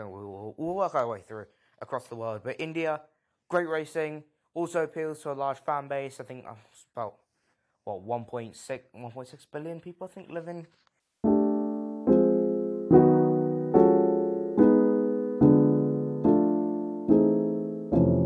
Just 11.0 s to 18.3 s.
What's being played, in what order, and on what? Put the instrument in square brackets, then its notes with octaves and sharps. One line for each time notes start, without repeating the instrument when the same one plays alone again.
[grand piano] A3 D4 G4
F3 G#3 C4
D#3 F#3 B3 D#4 F#4
F3 G#3 C#4 F#4 A4
G#3 B3 D#4
D3 F3 G#3 B3 D4
F3 A3 D4 F4 A4
E3 A3 C4 D#4 G#4
F2 C3 E3 A3 C#4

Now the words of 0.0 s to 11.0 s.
We will we'll work our way through across the world. But India, great racing, also appeals to a large fan base. I think uh, about what 1.6, 1.6 billion people I think live in